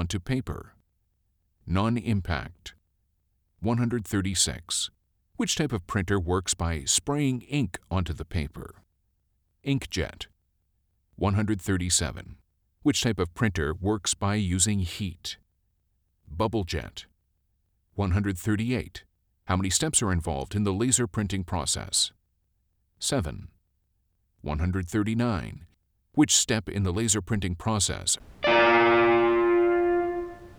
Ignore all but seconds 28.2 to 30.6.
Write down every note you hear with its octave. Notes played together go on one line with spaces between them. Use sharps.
F4 D5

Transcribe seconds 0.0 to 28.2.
onto paper? Non-impact. 136. Which type of printer works by spraying ink onto the paper? Inkjet. 137. Which type of printer works by using heat? Bubblejet. 138. How many steps are involved in the laser printing process? 7. 139. Which step in the laser printing process